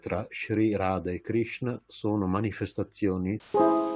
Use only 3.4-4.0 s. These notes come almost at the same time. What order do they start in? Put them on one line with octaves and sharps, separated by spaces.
G#4 C5 E4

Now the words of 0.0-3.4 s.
tra Sri Radha e Krishna sono manifestazioni